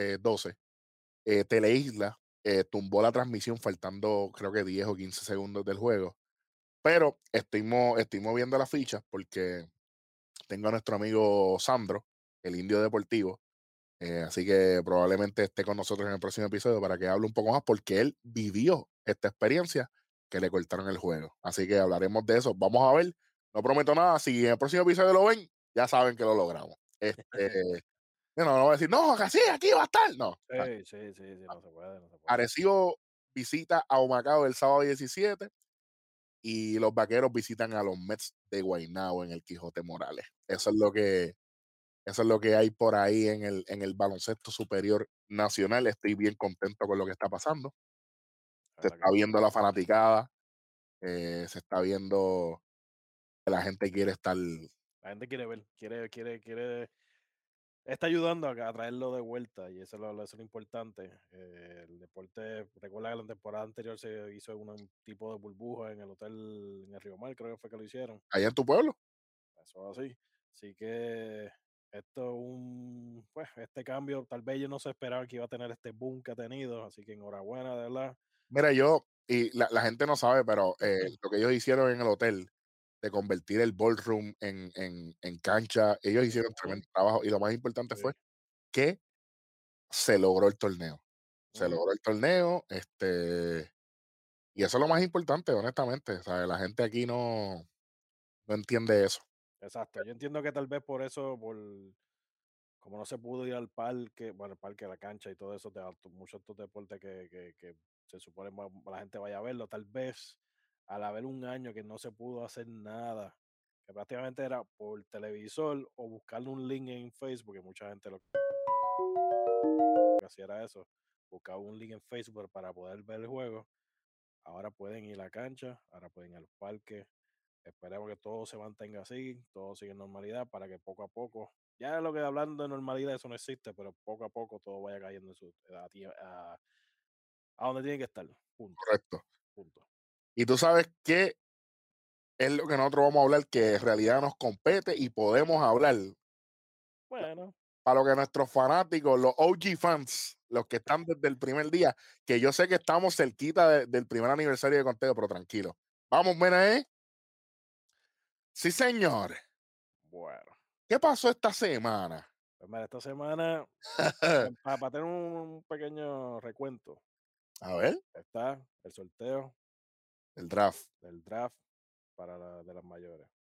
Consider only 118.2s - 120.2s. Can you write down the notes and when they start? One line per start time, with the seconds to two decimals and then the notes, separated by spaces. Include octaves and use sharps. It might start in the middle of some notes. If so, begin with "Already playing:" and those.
118.35 C#5
118.51 C#5
118.67 B5
118.83 F#5
118.99 F#4
119.16 F5
119.31 D5
119.47 A#4
119.63 D#4
119.79 F5
119.96 C5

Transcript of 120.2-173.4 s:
que hacía era eso, buscaba un link en Facebook para poder ver el juego. Ahora pueden ir a la cancha, ahora pueden ir al parque. Esperemos que todo se mantenga así, todo siga en normalidad para que poco a poco, ya lo que hablando de normalidad, eso no existe, pero poco a poco todo vaya cayendo en su, a, a donde tiene que estar. Punto. Correcto. Punto. Y tú sabes que es lo que nosotros vamos a hablar, que en realidad nos compete y podemos hablar. Bueno. Para lo que nuestros fanáticos, los OG fans, los que están desde el primer día, que yo sé que estamos cerquita del primer aniversario de Conteo, pero tranquilo, Vamos, mira, ¿eh? Sí, señor. Bueno. ¿Qué pasó esta semana? Pues mira, esta semana, para, tener un pequeño recuento. A ver. Está el sorteo. El draft. El draft para la, de las mayores.